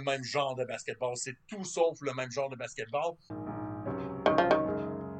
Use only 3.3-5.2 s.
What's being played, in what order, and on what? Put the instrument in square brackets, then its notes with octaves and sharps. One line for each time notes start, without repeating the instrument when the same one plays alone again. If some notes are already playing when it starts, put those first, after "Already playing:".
Already playing: [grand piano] A#1 G#2 D#3
A#1 G#2 D#3
C#2 C3 F#3 C#4
[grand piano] C#2 C3 F#3 C#4 [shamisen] D#3
[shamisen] F3
D#3
[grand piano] F#2 C#3 G#3